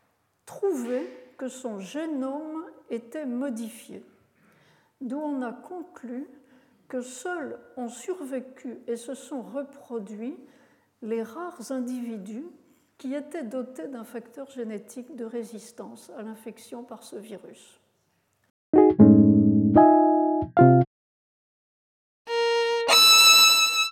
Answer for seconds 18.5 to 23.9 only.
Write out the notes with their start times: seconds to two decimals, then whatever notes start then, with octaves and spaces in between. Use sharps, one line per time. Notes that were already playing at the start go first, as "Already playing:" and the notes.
18.74 D#4 F#4 G#4
18.99 F#2 A2 G#3 A3 C#4 D#4
19.75 D#4 F4 D#5 E5 G#5
20.57 C3 F4 F5
22.28 A#4
22.90 E6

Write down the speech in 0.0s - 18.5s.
trouvé que son génome était modifié, d'où on a conclu que seuls ont survécu et se sont reproduits les rares individus qui étaient dotés d'un facteur génétique de résistance à l'infection par ce virus.